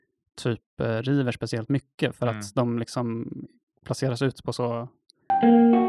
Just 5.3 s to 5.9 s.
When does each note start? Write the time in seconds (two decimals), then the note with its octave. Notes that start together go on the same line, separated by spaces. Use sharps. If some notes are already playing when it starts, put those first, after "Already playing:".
Already playing: G5
5.43 A#3
5.73 F#4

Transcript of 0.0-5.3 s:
typ eh, river speciellt mycket för Mm. att de liksom placeras ut på så